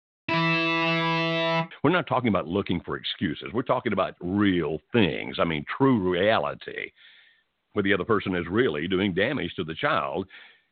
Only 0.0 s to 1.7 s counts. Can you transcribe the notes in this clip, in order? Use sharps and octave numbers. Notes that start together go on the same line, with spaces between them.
E3 E4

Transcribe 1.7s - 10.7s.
We're not talking about looking for excuses. We're talking about real things. I mean, true reality, where the other person is really doing damage to the child.